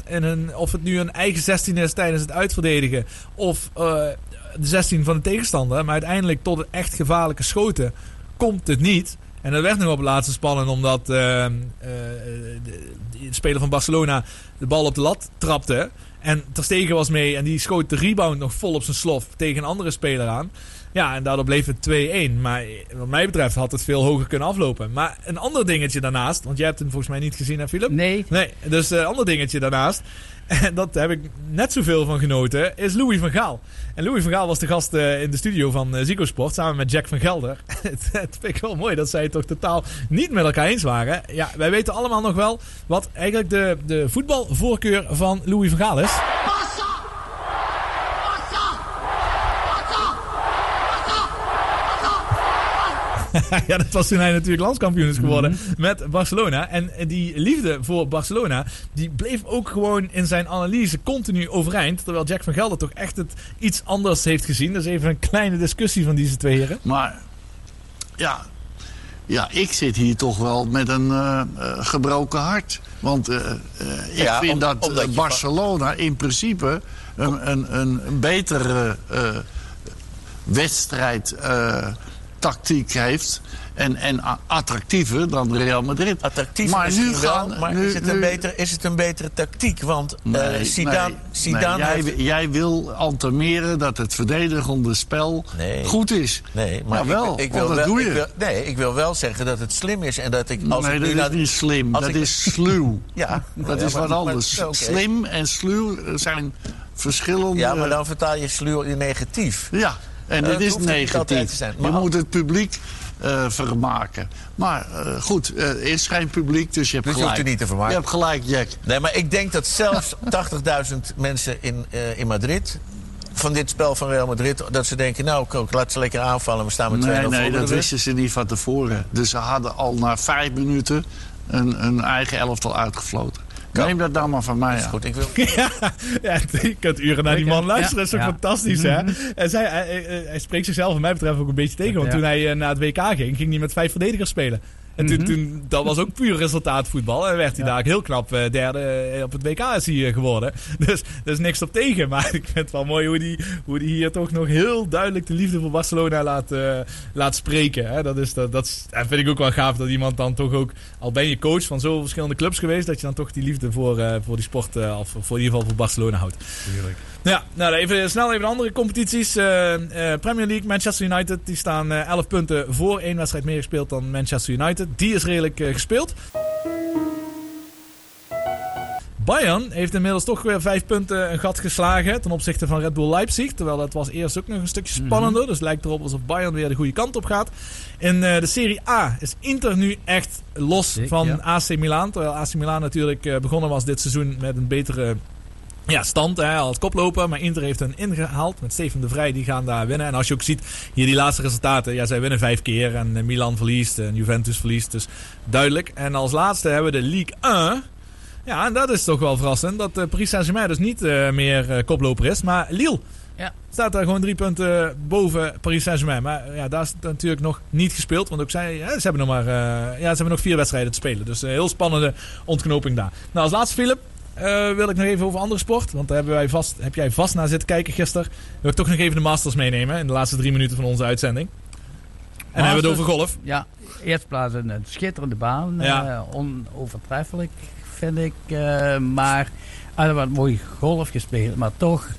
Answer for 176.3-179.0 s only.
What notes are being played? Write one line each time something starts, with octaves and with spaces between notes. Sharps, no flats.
D#5
E4
D#4
E5
F#5
F#5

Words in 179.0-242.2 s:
Bayern heeft inmiddels toch weer 5 punten een gat geslagen ten opzichte van Red Bull Leipzig. Terwijl dat was eerst ook nog een stukje spannender. Dus het lijkt erop alsof Bayern weer de goede kant op gaat. In eh, de Serie A is Inter nu echt los van ja. AC Milan. Terwijl AC Milan natuurlijk eh, begonnen was dit seizoen met een betere ja, stand hè, als koploper. Maar Inter heeft hen ingehaald met Steven de Vrij. Die gaan daar winnen. En als je ook ziet hier die laatste resultaten. Ja, zij winnen vijf keer. En eh, Milan verliest. En Juventus verliest. Dus duidelijk. En als laatste hebben we de Ligue 1. Ja, en dat is toch wel verrassend. Dat eh, Paris Saint-Germain dus niet eh, meer koploper is. Maar Lille Ja. staat daar gewoon drie punten boven Paris Saint-Germain. Maar ja, daar is het natuurlijk nog niet gespeeld. Want ook zij, ja, ze hebben nog maar ja, ze hebben nog vier wedstrijden te spelen. Dus een heel spannende ontknoping daar. Nou, als laatste Philip. Eh, wil ik nog even over andere sport. Want daar hebben wij vast, heb jij vast naar zitten kijken gisteren. Wil ik toch nog even de Masters meenemen. In de laatste drie minuten van onze uitzending. En dan hebben we het over golf. Ja, eerst plaats een, een schitterende baan. Ja. eh, onovertreffelijk, vind ik. eh, maar er wordt mooi golf gespeeld. Maar toch...